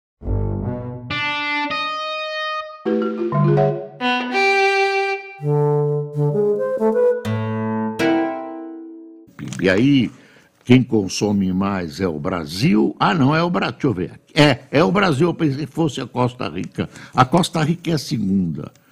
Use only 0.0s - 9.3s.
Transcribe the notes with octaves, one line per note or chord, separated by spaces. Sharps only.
G1
B2
D4
D#5
A3 E4 F#4 G4 B4
F#4
F4 F#4
D3 G3
F4 G#4
C#5 E5 F#5
B3
G4
D3
D3
G#3
C5
A3
B4
A2
C4 E4 A#4 F#5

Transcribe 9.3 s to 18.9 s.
PIB. E aí quem consome mais é o Brasil. Ah, não, é o Brasil. Deixa eu ver. É, é o Brasil. Eu pensei que fosse a Costa Rica. A Costa Rica é a segunda,